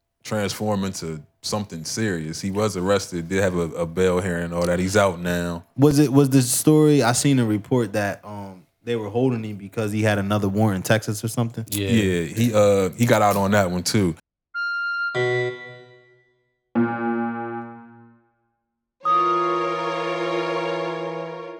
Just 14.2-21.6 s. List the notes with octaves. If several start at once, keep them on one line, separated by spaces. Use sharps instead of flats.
F6
B2 B6
A#2
E3 F4 A#4 C#5 D#6